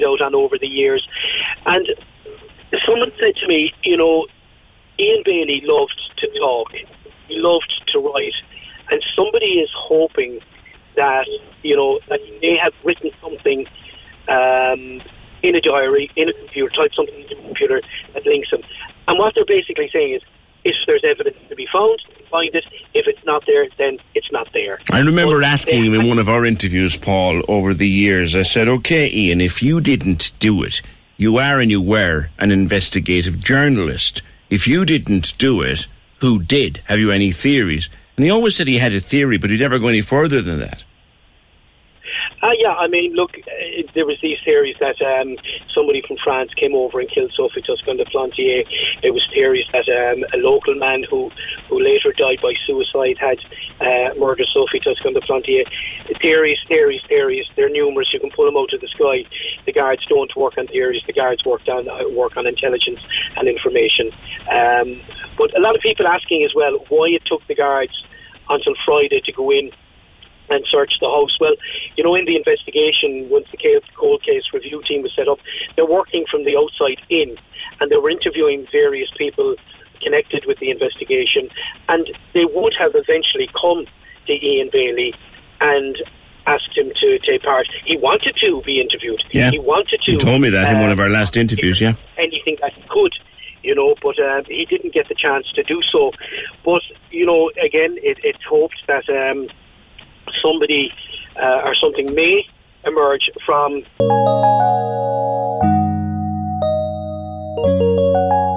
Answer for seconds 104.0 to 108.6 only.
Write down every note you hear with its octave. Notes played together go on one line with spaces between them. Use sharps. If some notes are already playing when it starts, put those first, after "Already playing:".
Already playing: A#2 G#3 C#4 A#4 C#5
G#5
D#5
G#5
F#5
F#2 D#3 G#3 D#4 F#5
D#5
A#4
F#2 F#3 C#4 C#5
A#4
C#5
F#5
G#5